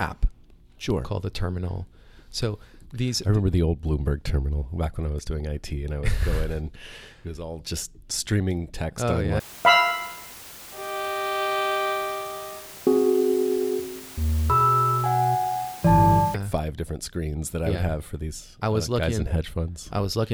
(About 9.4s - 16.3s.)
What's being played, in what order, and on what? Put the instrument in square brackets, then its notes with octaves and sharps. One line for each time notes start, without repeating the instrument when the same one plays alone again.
[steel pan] F5 B5 E6
[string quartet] G4 D#5
[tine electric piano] C4 F#4 G#4
[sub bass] D#2
[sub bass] B2 [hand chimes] G#4 B5 E6
[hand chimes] F#5 G#5
[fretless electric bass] G1 E3 [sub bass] A2 [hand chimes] D5 A5